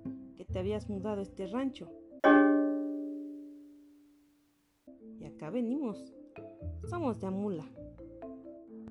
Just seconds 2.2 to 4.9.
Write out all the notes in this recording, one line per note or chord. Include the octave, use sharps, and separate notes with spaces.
D4 G4 G#4 C#5 D#5